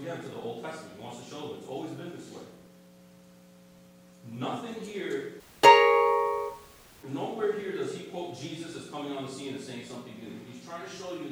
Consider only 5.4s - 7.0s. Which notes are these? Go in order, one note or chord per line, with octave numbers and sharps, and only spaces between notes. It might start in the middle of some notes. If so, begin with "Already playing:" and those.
G#4 A#4 C#5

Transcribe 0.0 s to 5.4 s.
again to the Old Testament. He wants to show that it's always been this way. Nothing here,